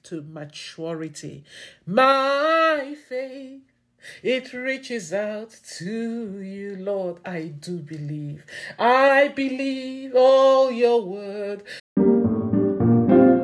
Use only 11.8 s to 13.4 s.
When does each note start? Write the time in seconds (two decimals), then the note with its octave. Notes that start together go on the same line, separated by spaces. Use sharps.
11.97 G3 A#3
12.24 A2
12.53 G3 D4
12.80 A#2
13.08 G3 C4 F4